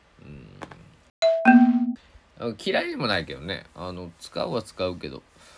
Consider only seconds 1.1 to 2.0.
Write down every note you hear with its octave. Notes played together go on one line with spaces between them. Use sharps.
E5
A#3 B3